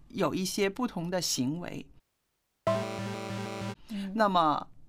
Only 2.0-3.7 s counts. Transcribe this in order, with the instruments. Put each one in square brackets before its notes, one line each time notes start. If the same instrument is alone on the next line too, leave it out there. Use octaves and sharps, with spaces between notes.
[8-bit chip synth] A2 G3 [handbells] E5 C6